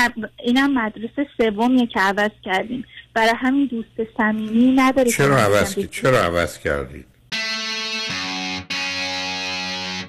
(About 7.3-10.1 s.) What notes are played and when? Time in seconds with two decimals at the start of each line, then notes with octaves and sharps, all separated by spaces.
7.33 A3
8.10 F#2
8.71 F#2 C#4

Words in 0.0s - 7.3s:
اینم مدرسه سومیه که عوض کردیم. برای همین دوست صمیمی نداره که چرا عوض کی- چرا عوض کردید؟